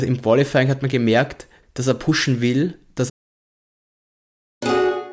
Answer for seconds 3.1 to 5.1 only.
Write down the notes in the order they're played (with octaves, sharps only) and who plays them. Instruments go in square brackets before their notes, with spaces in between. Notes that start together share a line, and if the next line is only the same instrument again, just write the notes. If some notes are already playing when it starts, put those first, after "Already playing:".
[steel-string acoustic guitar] D4
G#4
F#4